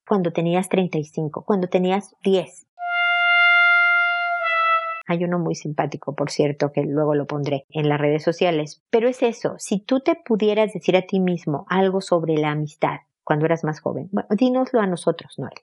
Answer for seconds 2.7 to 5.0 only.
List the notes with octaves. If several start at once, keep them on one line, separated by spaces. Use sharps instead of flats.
F5
E5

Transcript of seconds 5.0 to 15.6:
Hay uno muy simpático, por cierto, que luego lo pondré en las redes sociales. Pero es eso, si tú te pudieras decir a ti mismo algo sobre la amistad, cuando eras más joven. Bueno, dínoslo a nosotros, Noel.